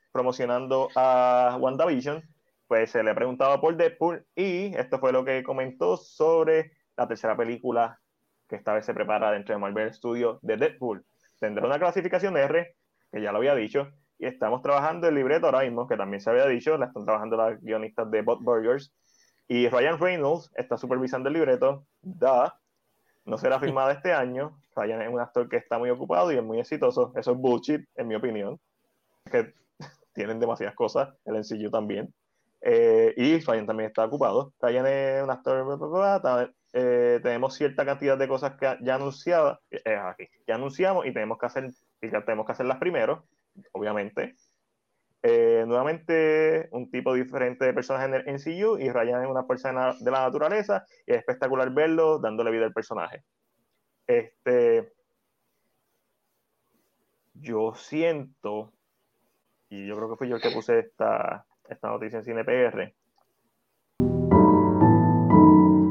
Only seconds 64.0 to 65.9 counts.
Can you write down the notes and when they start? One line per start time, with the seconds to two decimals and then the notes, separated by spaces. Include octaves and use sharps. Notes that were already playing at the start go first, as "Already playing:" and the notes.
Already playing: E2 B2 G3
64.31 G2 F#3 A3 D#4 B5
64.81 A2 E3 B3 A5
65.30 F#2 D#3 A3 D#4 B5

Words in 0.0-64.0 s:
promocionando a WandaVision, pues se le ha preguntado por Deadpool y esto fue lo que comentó sobre la tercera película que esta vez se prepara dentro de Marvel Studios de Deadpool. Tendrá una clasificación R, que ya lo había dicho, y estamos trabajando el libreto ahora mismo, que también se había dicho, la están trabajando las guionistas de Bot Burgers, y Ryan Reynolds está supervisando el libreto, da, no será filmada este año, Ryan es un actor que está muy ocupado y es muy exitoso, eso es bullshit, en mi opinión, que tienen demasiadas cosas, el ensillo también, eh, y Ryan también está ocupado, Ryan es un actor, eh, tenemos cierta cantidad de cosas que ya anunciadas, eh, aquí, ya anunciamos y tenemos que hacer, y tenemos que hacerlas primero, obviamente. Eh, nuevamente, un tipo diferente de personaje en el NCU y Ryan es una persona de la naturaleza y es espectacular verlo dándole vida al personaje. Este, yo siento, y yo creo que fui yo el que puse esta, esta noticia en CinePR,